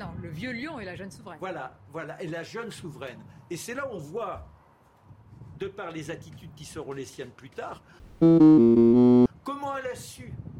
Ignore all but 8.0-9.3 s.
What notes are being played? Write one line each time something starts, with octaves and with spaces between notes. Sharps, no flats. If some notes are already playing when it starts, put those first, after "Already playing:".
E3
D#3
A#2
A#2
B2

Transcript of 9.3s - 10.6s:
comment elle a su